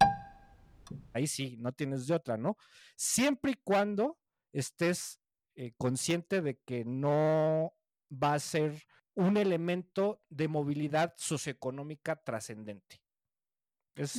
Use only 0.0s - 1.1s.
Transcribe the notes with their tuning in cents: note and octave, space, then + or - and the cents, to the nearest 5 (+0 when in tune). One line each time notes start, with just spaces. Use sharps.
G5 +35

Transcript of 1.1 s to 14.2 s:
ahí sí, no tienes de otra, ¿no? Siempre y cuando estés eh, consciente de que no va a ser un elemento de movilidad socioeconómica trascendente. Esa